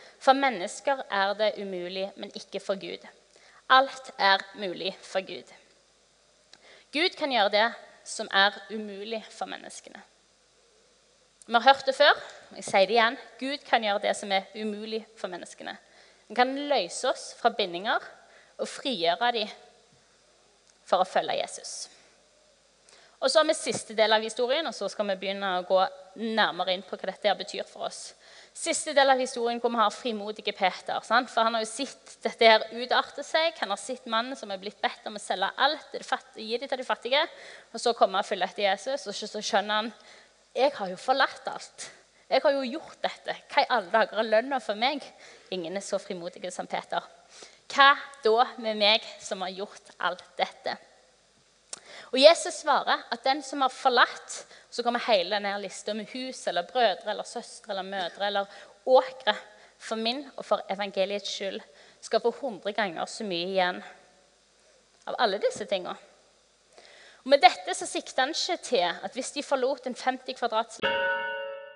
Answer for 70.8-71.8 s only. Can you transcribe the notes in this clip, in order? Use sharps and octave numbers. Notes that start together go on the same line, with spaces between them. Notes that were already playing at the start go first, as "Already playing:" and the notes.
A4 C#5 D5 A#5 F#6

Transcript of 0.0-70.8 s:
for mennesker er det umulig, men ikke for Gud. Alt er mulig for Gud. Gud kan gjøre det som er umulig for menneskene. Vi har hørt det før, og jeg sier det igjen. Gud kan gjøre det som er umulig for menneskene. Han kan løse oss fra bindinger og frigjøre dem for å følge Jesus. Og så har vi siste del av historien, og så skal vi begynne å gå nærmere inn på hva dette betyr for oss. Siste del av historien hvor vi har frimodige Peter. Sant? For Han har jo sett dette her utarte seg. Han har sett mannen som er blitt bedt om å selge alt, gi det til de fattige, og så komme og følge etter Jesus. Og så skjønner han jeg har jo forlatt alt. Jeg har jo gjort dette. Hva i alle dager er lønna for meg? Ingen er så frimodige som Peter. Hva da med meg som har gjort alt dette? Og Jesus svarer at den som har forlatt Så kommer hele denne lista med hus eller brødre eller søstre eller mødre eller åkre for min og for evangeliets skyld, skal få 100 ganger så mye igjen av alle disse tingene. Og Med dette så sikter han ikke til at hvis de forlot en 50 kvadrats